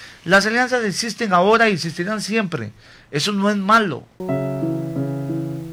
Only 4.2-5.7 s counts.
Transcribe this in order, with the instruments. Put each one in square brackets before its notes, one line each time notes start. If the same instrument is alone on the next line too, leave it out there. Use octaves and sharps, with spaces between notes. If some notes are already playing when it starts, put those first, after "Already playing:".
Already playing: [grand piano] F#3
C#3 E5
E3
C#3
E3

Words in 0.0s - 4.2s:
las alianzas existen ahora y existirán siempre. Eso no es malo.